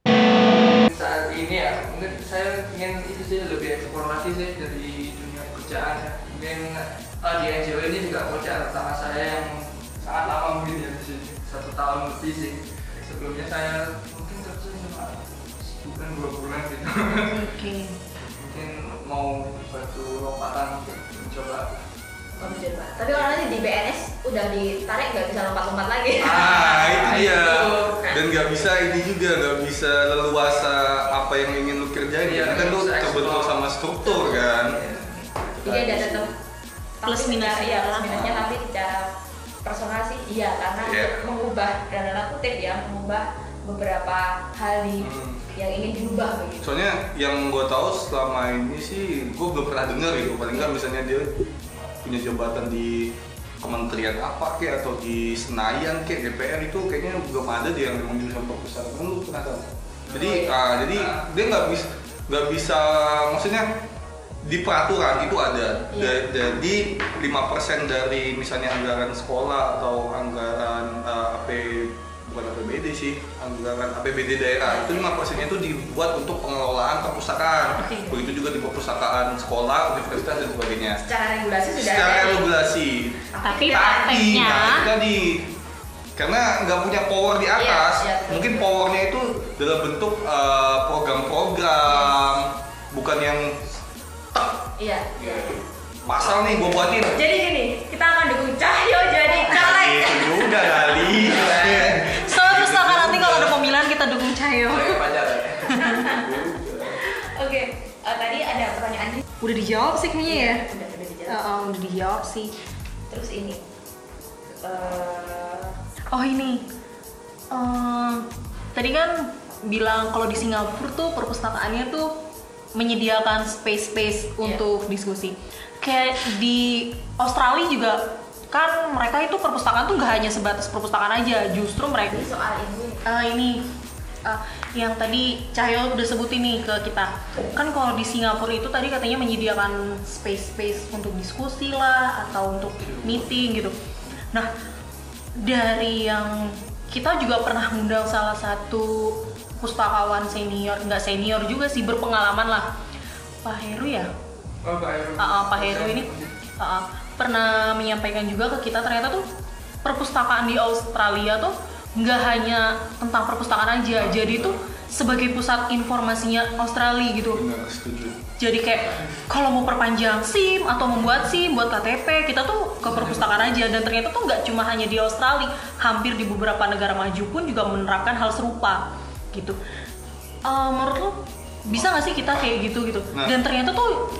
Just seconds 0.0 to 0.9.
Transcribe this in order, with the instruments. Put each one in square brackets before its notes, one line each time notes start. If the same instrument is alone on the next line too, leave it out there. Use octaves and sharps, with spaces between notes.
[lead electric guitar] A3 B3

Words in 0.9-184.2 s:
saat ini ya mungkin saya ingin itu sih lebih eksplorasi sih dari dunia kerjaan ya mungkin eh, di NGO ini juga kerjaan pertama saya yang sangat lama mungkin ya di sini satu tahun lebih sih sebelumnya saya mungkin kerja cuma bukan dua bulan gitu Oke. mungkin mau batu lompatan untuk mencoba Oh. Tapi kalau nanti di BNS udah ditarik nggak bisa lompat-lompat lagi. Ah, itu dia. Itu. Dan nggak bisa ini juga nggak bisa leluasa apa yang ingin lu kerjain. Iya, kan lu bisa terbentuk sama struktur kan. Jadi ada tetap Plus minusnya. ya plus minusnya tapi secara personal sih iya karena Iya. untuk mengubah dan tanda kutip ya mengubah beberapa hal di Hmm. yang ingin dirubah begitu. Soalnya yang gue tahu selama ini sih gue belum pernah dengar gitu. Paling nggak misalnya dia punya jabatan di kementerian apa kek atau di Senayan kek DPR itu kayaknya belum ada dia yang memang jurusan perpustakaan. Kan lu pernah tahu? Jadi Oh, iya. ah, jadi dia nggak bisa nggak bisa maksudnya di peraturan itu ada. Da- jadi 5% dari misalnya anggaran sekolah atau anggaran eh, AP bukan APBD sih anggaran APBD daerah itu 5 persennya itu dibuat untuk pengelolaan perpustakaan Oke. begitu juga di perpustakaan sekolah universitas dan sebagainya Secara regulasi sudah secara ada. regulasi Tapi prakteknya nah, itu tadi karena nggak punya power di atas Iya, iya, betul. mungkin powernya itu dalam bentuk eh, program-program bukan yang Iya. pasal nih gue buatin Jadi gini, kita akan dukung Cahyo jadi caleg. itu udah kali So, terus akan nanti kalau ada pemilihan kita dukung Cahyo. Saya pacar ya Oke, eh, tadi ada pertanyaan Udah dijawab sih kayaknya ya. Udah, udah dijawab. Uh, uh, udah dijawab sih. Terus ini, eh, Oh ini, Eh, tadi kan bilang kalau di Singapura tuh perpustakaannya tuh menyediakan space-space Iya. untuk diskusi. Kayak di Australia juga kan mereka itu perpustakaan tuh nggak hanya sebatas perpustakaan aja, justru mereka ini soal ini Eh, ini eh, yang tadi Cahyo udah sebutin nih ke kita kan kalau di Singapura itu tadi katanya menyediakan space space untuk diskusi lah atau untuk meeting gitu nah dari yang kita juga pernah ngundang salah satu pustakawan senior, nggak senior juga sih berpengalaman lah, Pak Heru ya. Oh, Pak Heru. Ah, ah, Pak Heru ini. Ah, ah, pernah menyampaikan juga ke kita ternyata tuh perpustakaan di Australia tuh nggak hanya tentang perpustakaan aja, jadi tuh sebagai pusat informasinya Australia gitu. benar setuju. Jadi kayak kalau mau perpanjang SIM atau membuat SIM buat KTP, kita tuh ke perpustakaan aja. Dan ternyata tuh nggak cuma hanya di Australia, hampir di beberapa negara maju pun juga menerapkan hal serupa gitu. Eh, menurut lo bisa nggak sih kita kayak gitu gitu? Nah. Dan ternyata tuh